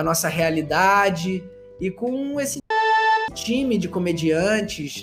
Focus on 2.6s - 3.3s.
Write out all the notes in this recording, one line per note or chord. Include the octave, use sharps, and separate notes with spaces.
A4